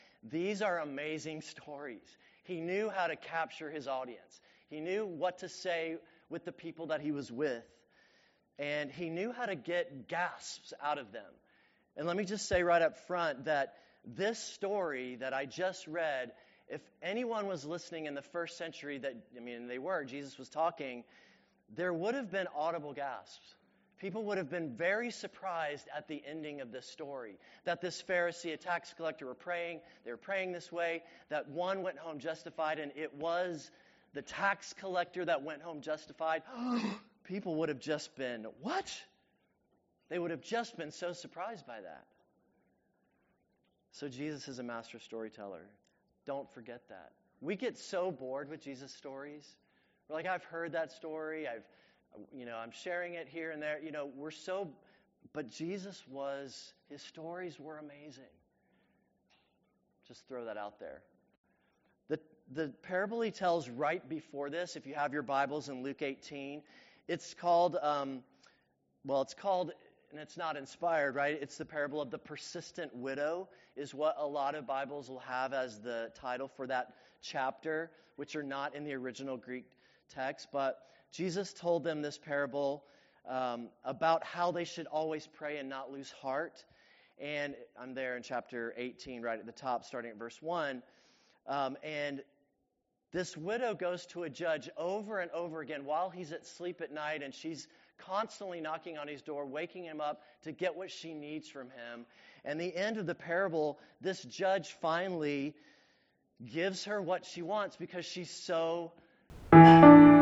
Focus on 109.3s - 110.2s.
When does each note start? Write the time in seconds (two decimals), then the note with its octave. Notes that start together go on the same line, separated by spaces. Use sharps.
109.52 E3
109.83 D4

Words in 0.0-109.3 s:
these are amazing stories. He knew how to capture his audience. He knew what to say with the people that he was with. And he knew how to get gasps out of them. And let me just say right up front that this story that I just read, if anyone was listening in the first century that, I mean, they were, Jesus was talking, there would have been audible gasps people would have been very surprised at the ending of this story. That this Pharisee, a tax collector, were praying. They were praying this way. That one went home justified, and it was the tax collector that went home justified. people would have just been, what? They would have just been so surprised by that. So Jesus is a master storyteller. Don't forget that. We get so bored with Jesus' stories. We're like, I've heard that story. I've you know, I'm sharing it here and there. You know, we're so, but Jesus was, his stories were amazing. Just throw that out there. The, the parable he tells right before this, if you have your Bibles in Luke 18, it's called, um, well, it's called, and it's not inspired, right? It's the parable of the persistent widow, is what a lot of Bibles will have as the title for that chapter, which are not in the original Greek text. But Jesus told them this parable um, about how they should always pray and not lose heart. And I'm there in chapter 18, right at the top, starting at verse 1. Um, and this widow goes to a judge over and over again while he's at sleep at night, and she's constantly knocking on his door, waking him up to get what she needs from him. And the end of the parable, this judge finally gives her what she wants because she's so